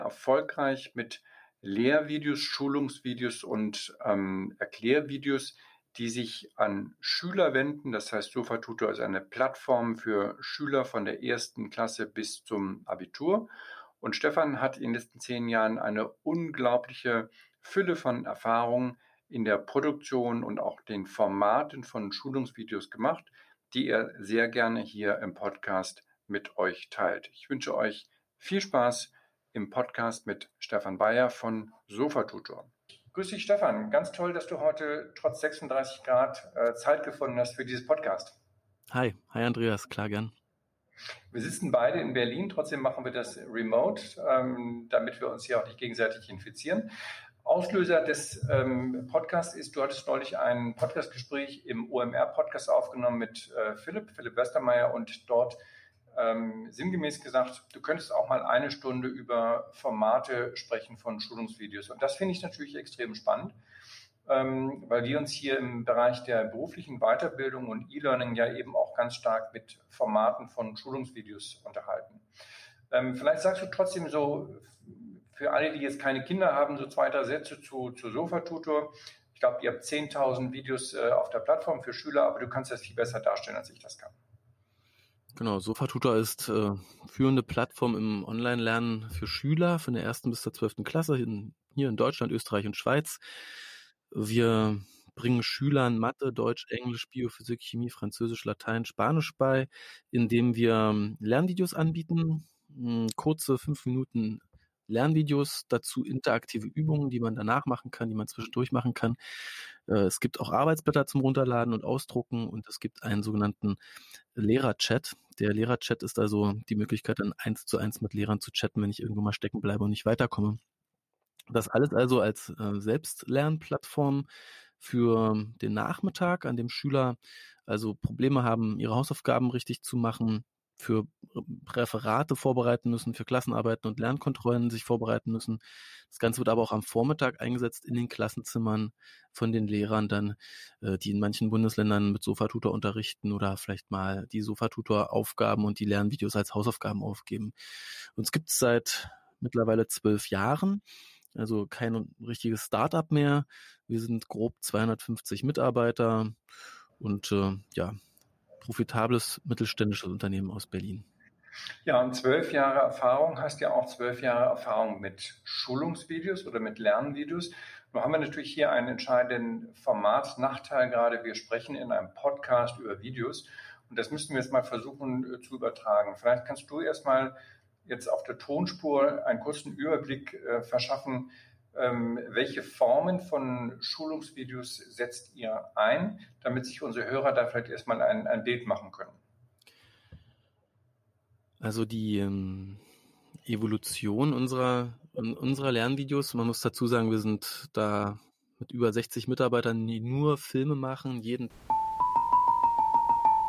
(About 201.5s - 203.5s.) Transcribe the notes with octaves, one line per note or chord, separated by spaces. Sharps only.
A5
B5
A#5
B5
A#5
A#5
A5
A#5
A#5
A5